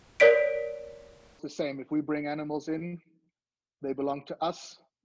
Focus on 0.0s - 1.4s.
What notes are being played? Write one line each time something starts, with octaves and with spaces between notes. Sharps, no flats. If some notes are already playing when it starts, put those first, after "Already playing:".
A#4 C#5 D5 B6 D7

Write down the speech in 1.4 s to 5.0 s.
the same. If we bring animals in, they belong to us,